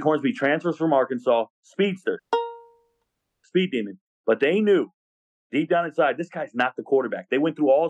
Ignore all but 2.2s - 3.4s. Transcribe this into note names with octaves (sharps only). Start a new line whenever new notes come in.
A#4